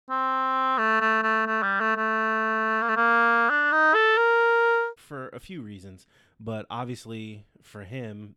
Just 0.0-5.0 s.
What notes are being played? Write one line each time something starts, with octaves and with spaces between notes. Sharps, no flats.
C4
A3
A3
A3
A3
G3
A3
A3
A#3
A3
A#3
D4
D#4
A4
A#4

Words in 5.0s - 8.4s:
for a few reasons, but obviously for him,